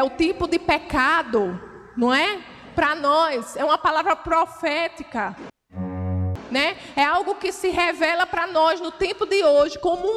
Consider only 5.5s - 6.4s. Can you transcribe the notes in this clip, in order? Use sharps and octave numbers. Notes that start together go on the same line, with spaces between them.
F#2